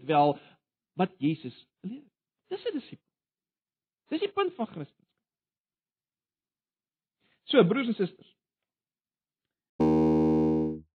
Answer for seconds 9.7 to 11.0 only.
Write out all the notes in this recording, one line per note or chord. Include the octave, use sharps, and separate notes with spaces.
D#2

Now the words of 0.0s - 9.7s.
wel, wat Jesus geleer het. Dis 'n disipel. Dis die punt van Christus. So, broers en susters.